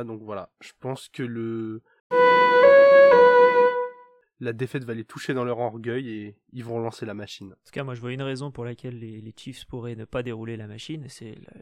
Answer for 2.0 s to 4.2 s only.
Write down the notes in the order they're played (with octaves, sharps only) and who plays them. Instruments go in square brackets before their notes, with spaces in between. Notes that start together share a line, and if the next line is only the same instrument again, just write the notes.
[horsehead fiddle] B4
C#5
B4